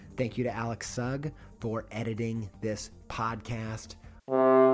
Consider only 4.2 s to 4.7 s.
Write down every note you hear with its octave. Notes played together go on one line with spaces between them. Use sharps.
C3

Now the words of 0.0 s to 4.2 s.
Thank you to Alex Sugg for editing this podcast.